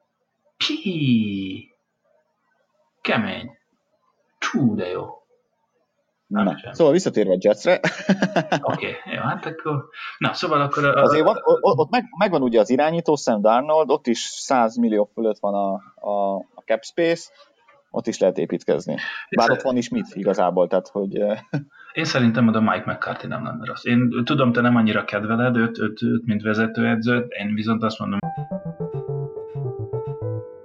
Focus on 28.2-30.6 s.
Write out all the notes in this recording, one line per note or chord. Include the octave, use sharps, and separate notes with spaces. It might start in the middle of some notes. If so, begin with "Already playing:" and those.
E3 G5
D3
F#3 D5
E3
E3 A4
C#3 G4
C#3 A4
A4
C#3
B2 G4
A2
B2 A4
C#3
A2 B4